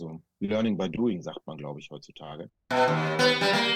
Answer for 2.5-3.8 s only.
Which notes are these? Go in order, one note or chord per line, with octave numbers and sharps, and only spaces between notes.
B2
D#2
B3
G3
A#3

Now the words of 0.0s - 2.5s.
so Learning by Doing, sagt man, glaube ich, heutzutage.